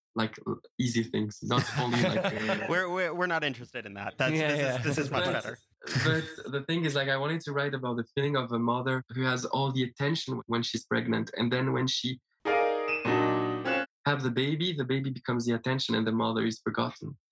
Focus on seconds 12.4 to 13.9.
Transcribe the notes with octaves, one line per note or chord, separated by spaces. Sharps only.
D#4 G#4 A#4 D5 F5 G#5
D#7 E7
A#2 F#3 D4 D#4
C4 C#4 F4 F#6 E7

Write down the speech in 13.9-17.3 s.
have the baby, the baby becomes the attention, and the mother is forgotten.